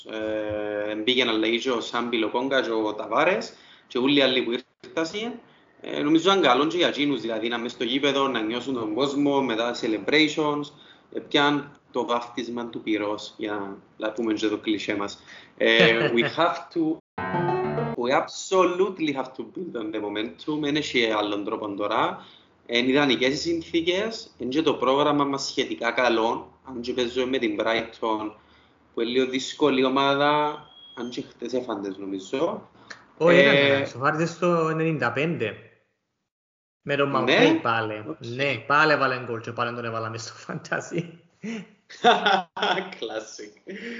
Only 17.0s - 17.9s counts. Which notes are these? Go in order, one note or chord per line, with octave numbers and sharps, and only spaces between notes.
F#2
F3
F#4
D2
A#3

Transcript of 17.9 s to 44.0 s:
we absolutely have to build on the momentum, δεν έχει άλλον τρόπο τώρα. Είναι ιδανικές οι συνθήκες, είναι και το πρόγραμμα μας σχετικά καλό, αν και παίζουμε με την Brighton, που είναι λίγο δύσκολη ομάδα, αν και χτες έφαντες νομίζω. Όχι, ε, σοφάριζε στο 95. Με τον Μαουκέι ναι. πάλι. Ναι, πάλι έβαλε γκολ και πάλι τον έβαλα μες στο φαντάσι. Κλάσικ.